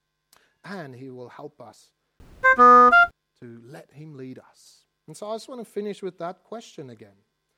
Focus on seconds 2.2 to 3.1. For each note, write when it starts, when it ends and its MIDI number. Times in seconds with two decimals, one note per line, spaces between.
2.44 2.52 72
2.58 2.88 59
2.92 3.03 77